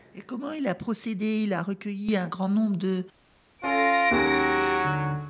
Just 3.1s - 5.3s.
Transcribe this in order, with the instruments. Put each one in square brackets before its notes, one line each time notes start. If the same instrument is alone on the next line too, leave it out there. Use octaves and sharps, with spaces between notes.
[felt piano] C#4 A4 [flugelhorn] F4 [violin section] A#6 D7
[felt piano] D#2 G#3 C#4 [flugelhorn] F#3 [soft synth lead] G4
[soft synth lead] D3